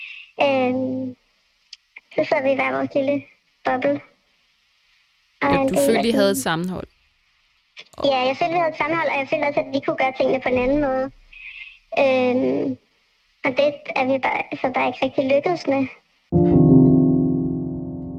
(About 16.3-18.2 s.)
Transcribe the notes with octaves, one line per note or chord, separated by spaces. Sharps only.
D3 F3
C3 D#3
C3
C3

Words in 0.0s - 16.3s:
Øh, så sidder vi i hver vores lille boble. Og Ja, du følte, I havde et sammenhold. Ja, jeg følte, vi havde et sammenhold, og jeg følte også, at vi kunne gøre tingene på en anden måde. Øhm, og det er vi bare, så bare ikke rigtig lykkedes med.